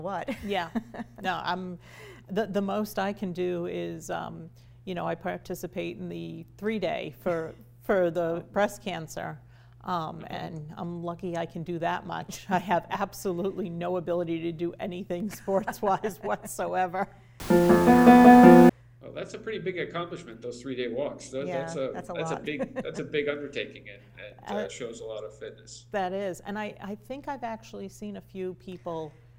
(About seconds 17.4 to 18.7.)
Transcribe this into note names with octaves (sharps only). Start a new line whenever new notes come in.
F3
F2
B3
B3
B3
F3